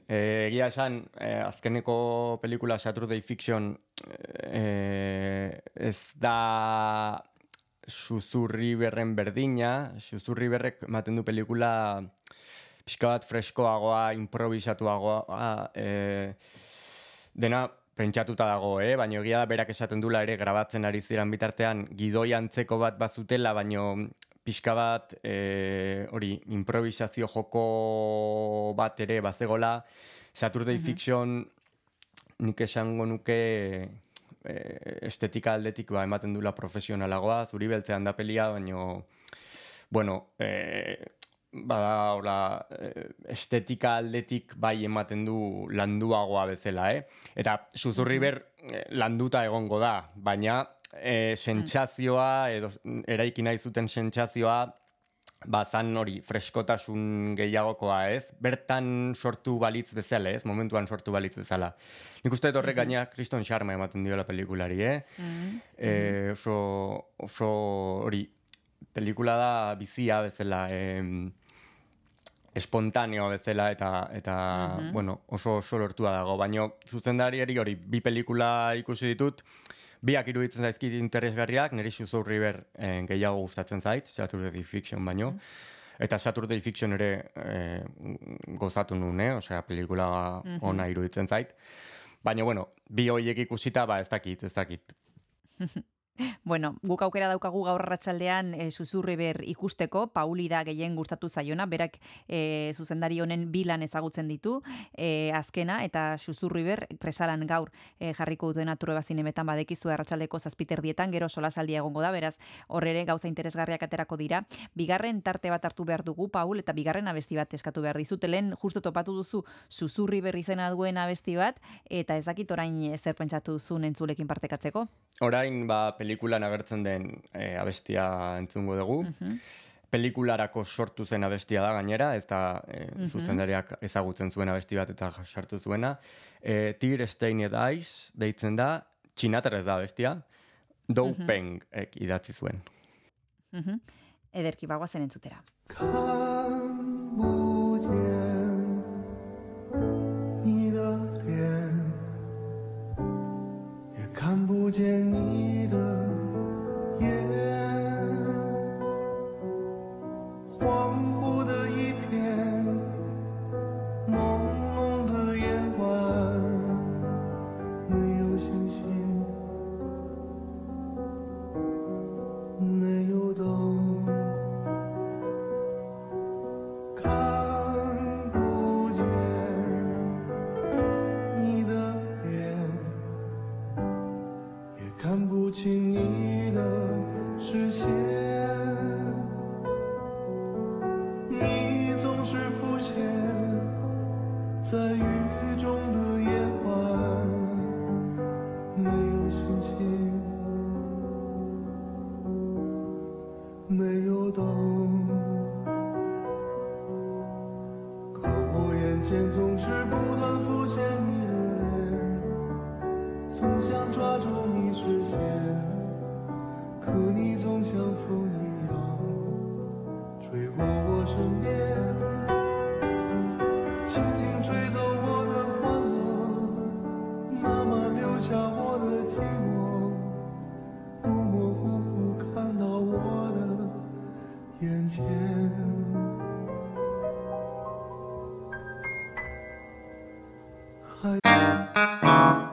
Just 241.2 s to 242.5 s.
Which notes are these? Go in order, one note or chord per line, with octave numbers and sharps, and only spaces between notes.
G2 D#3 A#3
G#3
D#2 C#3 E3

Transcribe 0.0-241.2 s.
E, egia esan, e, azkeneko pelikula Saturday Fiction e, ez da Xuzurri berren berdina, Xuzurri berrek ematen du pelikula pixka bat freskoagoa, improvisatuagoa, e, dena pentsatuta dago, eh? baina egia da berak esaten dula ere grabatzen ari ziren bitartean gidoi antzeko bat bazutela, baino pixka bat e, hori improvisazio joko bat ere bazegola, Saturday Fiction nik esango nuke e, estetika aldetik ba, ematen dula profesionalagoa, zuri beltzean da pelia, baino bueno, e, bada hola, eh, estetika aldetik bai ematen du landuagoa bezala, eh? Eta Suzurri ber eh, landuta egongo da, baina eh, sentsazioa edo eraiki nahi zuten sentsazioa ba zan hori freskotasun gehiagokoa, ez? Bertan sortu balitz bezala, ez? Momentuan sortu balitz bezala. Nik uste horrek gaina Kriston Sharma ematen diola pelikulari, eh? Eh, oso, oso hori, pelikula da bizia bezala, em, espontaneo bezala eta eta bueno, oso oso lortua dago, baino zuzendariari hori bi pelikula ikusi ditut, biak iruditzen zaizkit interesgarriak, niri Suzu River eh, gehiago gustatzen zait, Saturday Fiction baino. Eta Saturday Fiction ere eh, gozatu nun, eh? Osea, pelikula ona iruditzen zait. Baina, bueno, bi hoiek ikusita, ba, ez dakit, ez dakit. Bueno, guk aukera daukagu gaur arratsaldean e, Susurri ber ikusteko, Pauli da gehien gustatu zaiona, berak e, zuzendari honen bilan ezagutzen ditu, e, azkena, eta Susurri ber kresalan gaur e, jarriko duten aturre bazinemetan badekizu arratsaldeko zazpiterdietan, gero solasaldia egongo da, beraz, horrere gauza interesgarriak aterako dira. Bigarren tarte bat hartu behar dugu, Paul, eta bigarren abesti bat eskatu behar dizutelen, justo topatu duzu Susurri ber izena duen abesti bat, eta ez orain zer pentsatu zuen entzulekin partekatzeko. Orain, ba, pelikulan agertzen den eh, abestia entzungo dugu. Pelikularako sortu zen abestia da gainera, eta eh, zuzendariak ezagutzen zuen abesti bat eta sartu zuena. Eh, Tigre Stained Eyes deitzen da, txinaterrez da abestia, Dou Peng ek idatzi zuen. Mhm. Ederki bagoazen entzutera. 看看不见你的眼，恍惚的一片，